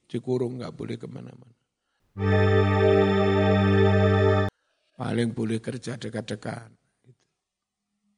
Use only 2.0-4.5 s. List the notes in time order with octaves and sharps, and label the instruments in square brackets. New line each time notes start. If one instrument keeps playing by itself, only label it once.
[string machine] G2 G4 A4 D#5 A6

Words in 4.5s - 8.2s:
Paling boleh kerja dekat-dekat. Gitu.